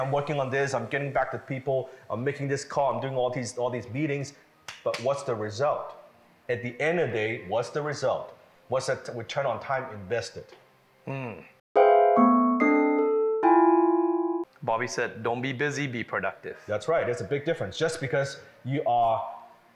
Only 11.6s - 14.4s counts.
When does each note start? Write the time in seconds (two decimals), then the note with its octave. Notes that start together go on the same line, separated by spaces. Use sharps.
11.76 G#4 B4 C5 E5 F5 G5
12.16 A3 B3 C#6
12.60 C4 D4 A4 D#5 D#6 C7
12.99 A4
13.43 E4 F4 G5 G#5